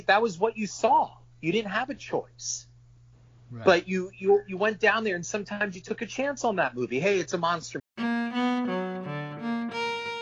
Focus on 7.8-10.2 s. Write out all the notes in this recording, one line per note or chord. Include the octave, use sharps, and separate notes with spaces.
A#3
B3
F#3
D3
A#3
A#4